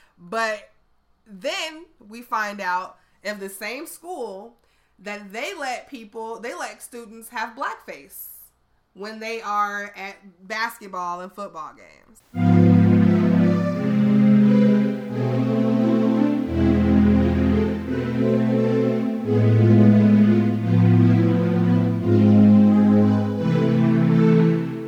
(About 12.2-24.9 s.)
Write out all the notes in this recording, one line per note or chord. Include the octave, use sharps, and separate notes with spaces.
G#2 F3 B3 F5
E5
D5
C3 G#3 C4
B4
B2 A3 C4 G#4
E4
D4
E2 B2 G#3 C4 E4
F4
A4
B2 A3 C4 B4
C5
A4
A2 G#3 B3 G#4
F4
E4
F4
A2 F3 B3 F4
E4
E4
G#2 G#3 C4 F4
G#4
B4
C3 E3 A3 B4
A4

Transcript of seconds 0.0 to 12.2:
But then we find out of the same school that they let people, they let students have blackface when they are at basketball and football games.